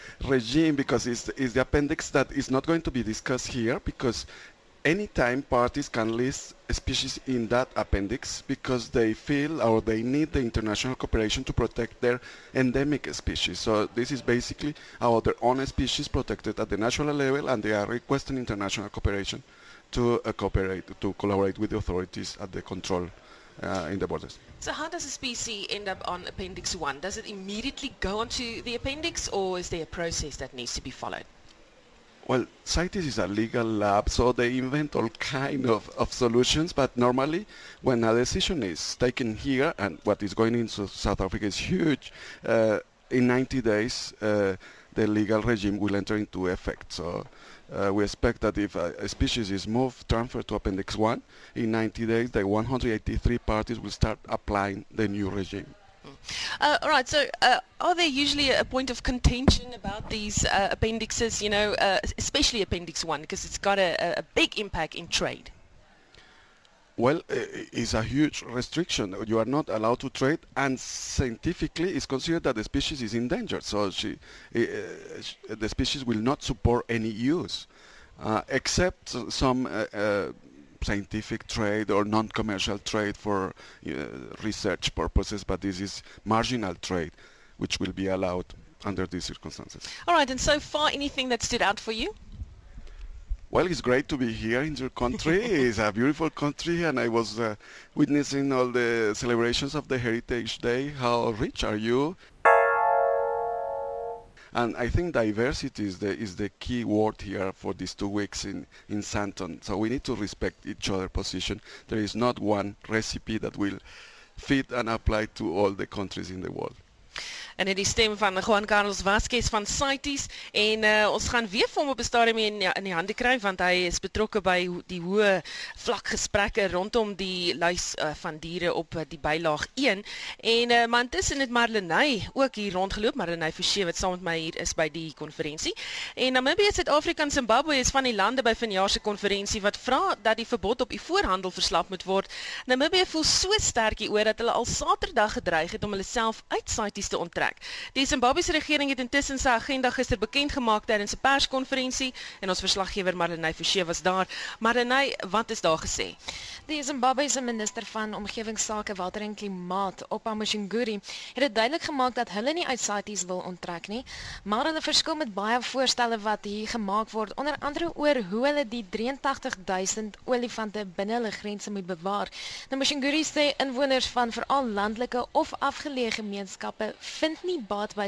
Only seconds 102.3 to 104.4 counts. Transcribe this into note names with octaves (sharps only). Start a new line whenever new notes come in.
A#4 C#5 E5 F5 G#5 A5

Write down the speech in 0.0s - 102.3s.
regime because it's, it's the appendix that is not going to be discussed here because anytime parties can list species in that appendix because they feel or they need the international cooperation to protect their endemic species. So this is basically our their own species protected at the national level and they are requesting international cooperation to uh, cooperate, to collaborate with the authorities at the control uh, in the borders. So how does a species end up on Appendix 1? Does it immediately go onto the appendix or is there a process that needs to be followed? Well, CITES is a legal lab, so they invent all kind of, of solutions, but normally when a decision is taken here, and what is going into South Africa is huge, uh, in 90 days uh, the legal regime will enter into effect. So uh, we expect that if a, a, species is moved, transferred to Appendix 1, in 90 days the 183 parties will start applying the new regime. Uh, all right. So, uh, are there usually a point of contention about these uh, appendixes? You know, uh, especially Appendix One, because it's got a, a, big impact in trade. Well, it's a huge restriction. You are not allowed to trade, and scientifically, it's considered that the species is endangered. So, she, uh, the species will not support any use, uh, except some scientific trade or non-commercial trade for uh, research purposes, but this is marginal trade, which will be allowed under these circumstances. All right, and so far anything that stood out for you? Well, it's great to be here in your country. it's a beautiful country, and I was uh, witnessing all the celebrations of the Heritage Day. How rich are you?